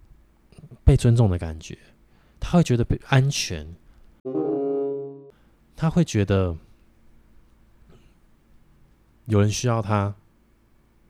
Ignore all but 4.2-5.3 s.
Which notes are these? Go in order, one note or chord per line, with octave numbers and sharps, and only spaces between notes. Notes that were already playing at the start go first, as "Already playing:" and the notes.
C3
D#3
C#3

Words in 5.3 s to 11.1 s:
他会觉得有人需要他，